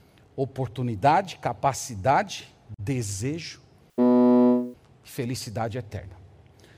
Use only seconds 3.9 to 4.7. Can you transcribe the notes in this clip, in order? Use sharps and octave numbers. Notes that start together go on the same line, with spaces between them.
B2